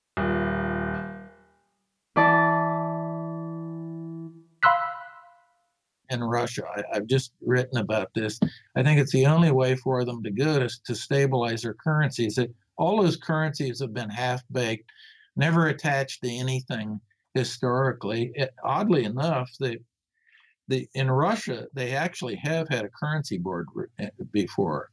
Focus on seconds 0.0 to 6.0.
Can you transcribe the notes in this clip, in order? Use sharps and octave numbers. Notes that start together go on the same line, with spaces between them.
D#1
E3 D5 A5 D6
F5 B5 C6 E6 F#6 B6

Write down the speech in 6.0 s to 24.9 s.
and Russia. I, have just written about this. I think it's the only way for them to go to, to stabilize their currencies. That all those currencies have been half baked, never attached to anything historically. It, oddly enough, they the in Russia they actually have had a currency board eh, before,